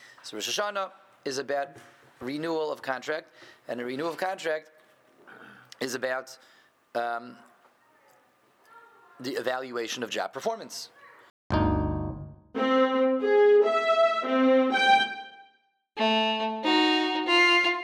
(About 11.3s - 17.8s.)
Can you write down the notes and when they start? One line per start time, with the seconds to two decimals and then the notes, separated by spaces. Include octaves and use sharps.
11.50 G1 D2 D#4
12.56 C4
13.21 G#4
13.64 E5
14.27 C4
14.74 G5
15.97 A3
16.64 D#4 F#4
17.26 F4